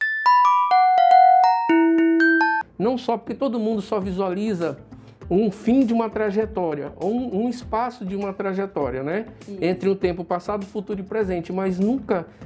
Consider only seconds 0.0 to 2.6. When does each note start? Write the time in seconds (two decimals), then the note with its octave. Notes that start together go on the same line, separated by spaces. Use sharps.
0.01 A6
0.26 B5
0.45 D6
0.71 F#5
0.98 F5
1.11 F#5
1.44 A#5
1.69 E4
1.98 E4
2.20 G6
2.41 A5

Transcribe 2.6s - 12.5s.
não só porque todo mundo só visualiza um fim de uma trajetória, ou um, um espaço de uma trajetória, né? Entre um tempo passado, futuro e presente, mas nunca